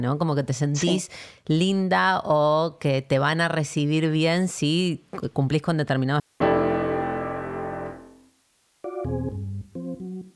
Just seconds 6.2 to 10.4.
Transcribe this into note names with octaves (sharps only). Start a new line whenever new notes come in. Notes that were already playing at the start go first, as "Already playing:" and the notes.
F1 F2 A3 D4 E4 G4
F4 F#4 D5
E2 B2 C4 G#4
G2
F3 C4
F#3